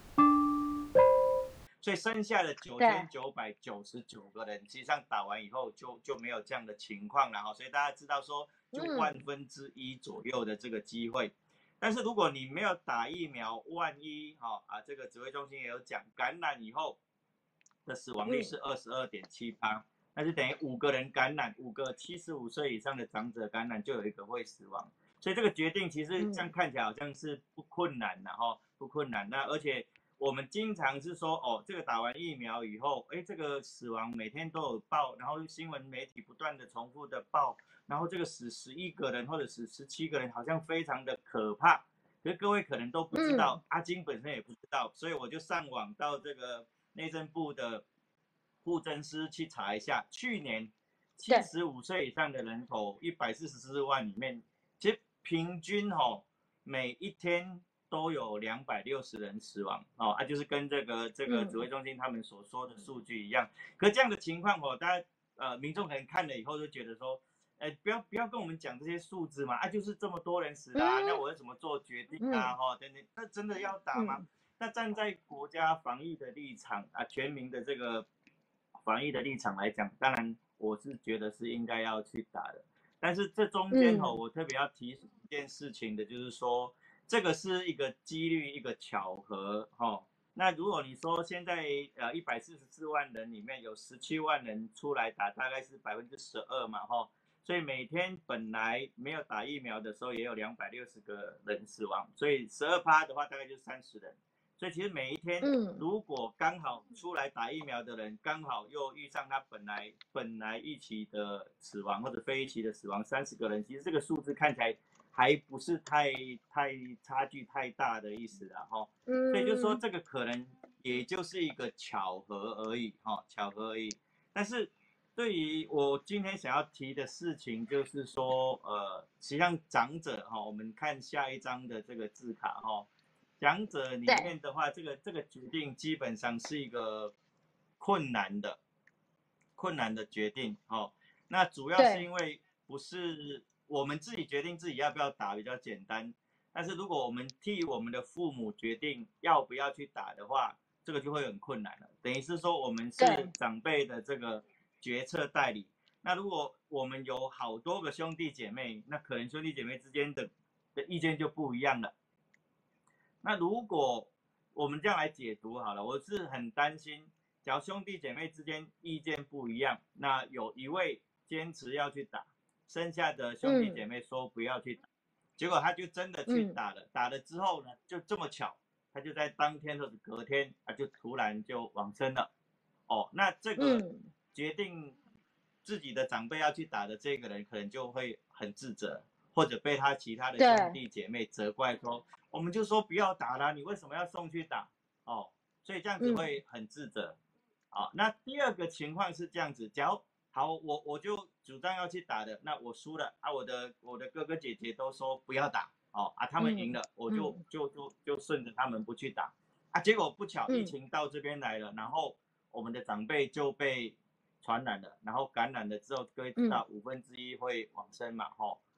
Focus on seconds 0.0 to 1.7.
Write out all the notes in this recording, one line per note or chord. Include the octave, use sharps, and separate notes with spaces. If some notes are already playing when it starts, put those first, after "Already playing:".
D4 D6
C5 D5 B5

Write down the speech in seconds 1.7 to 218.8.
所以剩下的九千九百九十九个人，实际上打完以后就就没有这样的情况了哈。所以大家知道说，就万分之一左右的这个机会。但是如果你没有打疫苗，万一哈啊，这个指挥中心也有讲，感染以后的死亡率是二十二点七八，那就等于五个人感染，五个七十五岁以上的长者感染，就有一个会死亡。所以这个决定其实这样看起来好像是不困难的哈，不困难。那而且。我们经常是说，哦，这个打完疫苗以后，哎，这个死亡每天都有报，然后新闻媒体不断的重复的报，然后这个死十一个人或者死十七个人，好像非常的可怕。可是各位可能都不知道，阿金本身也不知道，所以我就上网到这个内政部的护政司去查一下，去年七十五岁以上的人口一百四十四万里面，其实平均哈每一天。都有两百六十人死亡哦，啊，就是跟这个这个指挥中心他们所说的数据一样。可这样的情况哦，大家呃民众可能看了以后就觉得说，哎，不要不要跟我们讲这些数字嘛，啊，就是这么多人死啊，那我要怎么做决定啊？哈，等等，那真的要打吗？那站在国家防疫的立场啊，全民的这个防疫的立场来讲，当然我是觉得是应该要去打的。但是这中间哦，我特别要提一件事情的，就是说。这个是一个几率，一个巧合，哈。那如果你说现在呃一百四十四万人里面有十七万人出来打，大概是百分之十二嘛，哈。所以每天本来没有打疫苗的时候也有两百六十个人死亡，所以十二趴的话大概就三十人。所以其实每一天，如果刚好出来打疫苗的人刚好又遇上他本来本来预期的死亡或者非预期的死亡三十个人，其实这个数字看起来。还不是太太差距太大的意思了哈，所以就说这个可能也就是一个巧合而已哈，巧合而已。但是对于我今天想要提的事情，就是说呃，实际上长者哈，我们看下一张的这个字卡哈，长者里面的话，这个这个决定基本上是一个困难的困难的决定哦。那主要是因为不是。我们自己决定自己要不要打比较简单，但是如果我们替我们的父母决定要不要去打的话，这个就会很困难了。等于是说我们是长辈的这个决策代理。那如果我们有好多个兄弟姐妹，那可能兄弟姐妹之间的的意见就不一样了。那如果我们这样来解读好了，我是很担心，假如兄弟姐妹之间意见不一样，那有一位坚持要去打。剩下的兄弟姐妹说不要去打，结果他就真的去打了。打了之后呢，就这么巧，他就在当天或者隔天，他就突然就往生了。哦，那这个决定自己的长辈要去打的这个人，可能就会很自责，或者被他其他的兄弟姐妹责怪说：“我们就说不要打了，你为什么要送去打？”哦，所以这样子会很自责。好，那第二个情况是这样子，假如。好，我我就主张要去打的，那我输了啊！我的我的哥哥姐姐都说不要打，哦啊，他们赢了，我就就就就顺着他们不去打，啊，结果不巧疫情到这边来了，然后我们的长辈就被传染了，然后感染了之后，各位知道五分之一会往生嘛，吼，